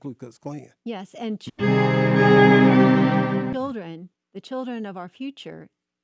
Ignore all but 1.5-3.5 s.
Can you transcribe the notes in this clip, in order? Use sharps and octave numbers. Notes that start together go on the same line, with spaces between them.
C3 D#3 G3 C4 G#4
G#4
G4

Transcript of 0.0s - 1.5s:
Ku Klux klan. Yes, and mm-hmm.